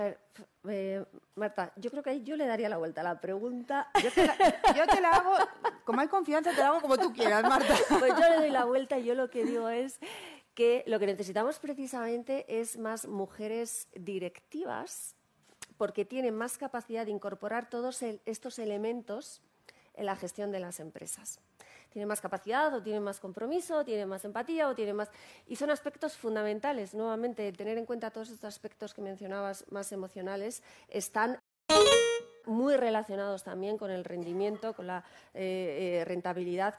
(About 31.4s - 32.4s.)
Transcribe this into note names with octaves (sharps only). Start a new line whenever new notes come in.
D#4
G#4
B4
C#5
A#4